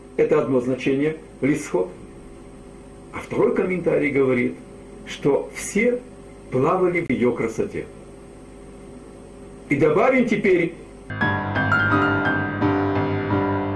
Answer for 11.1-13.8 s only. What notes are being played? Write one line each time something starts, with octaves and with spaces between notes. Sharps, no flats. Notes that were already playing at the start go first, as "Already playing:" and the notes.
Already playing: G#1 G6
G2 D3 G3 G#6
G#1 G6
F6
G6
G2 D3 G3 D#6
F6
G#1 G6
G2 D3 G3
G#1
G2 D3 G3